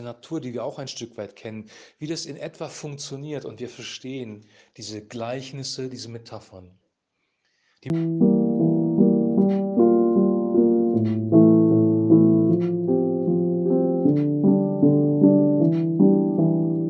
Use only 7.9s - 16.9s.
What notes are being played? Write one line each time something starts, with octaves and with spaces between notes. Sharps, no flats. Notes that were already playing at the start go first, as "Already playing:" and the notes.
Already playing: E3
G3 A#3
E3
G3 A#3
G3
A#3 F4
G3
A#3 F4
A2
E3 A3 E4
A2
E3 A3 E4
F3
C4 G4
F3
C4 G4
D3
G3 D4
D3
G3 D4
E3
G3 D4 G4
E3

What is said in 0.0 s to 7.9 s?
Natur, die wir auch ein Stück weit kennen, wie das in etwa funktioniert und wir verstehen diese Gleichnisse, diese Metaphern. Die